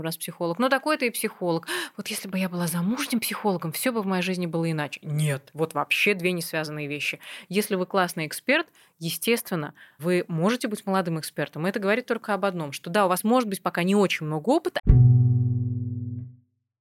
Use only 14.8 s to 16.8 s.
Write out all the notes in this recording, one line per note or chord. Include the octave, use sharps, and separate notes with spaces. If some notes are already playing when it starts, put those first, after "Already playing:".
G#2 B2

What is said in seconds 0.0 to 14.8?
раз психолог? Ну такой ты и психолог. Вот если бы я была замужним психологом, все бы в моей жизни было иначе. Нет. Вот вообще две не связанные вещи вещи. Если вы классный эксперт, естественно, вы можете быть молодым экспертом. Это говорит только об одном, что да, у вас может быть пока не очень много опыта